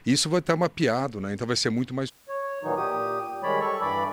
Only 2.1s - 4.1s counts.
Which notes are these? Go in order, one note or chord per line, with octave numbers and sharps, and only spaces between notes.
C#5
A#2 D#3 E3 F#3 D#4
A#2 G4 D#6
D#3 G3 G#3 C#5 D5 B5
G3 A4 C#6
G2 E3 D5 B5 D6